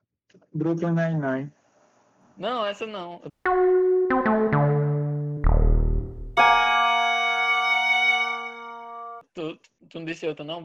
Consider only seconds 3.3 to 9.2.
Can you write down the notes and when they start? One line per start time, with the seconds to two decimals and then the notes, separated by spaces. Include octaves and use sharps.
3.45 F#4
4.10 C4
4.25 A3
4.53 D3
5.44 D#1
6.37 A#3 F#5 G#5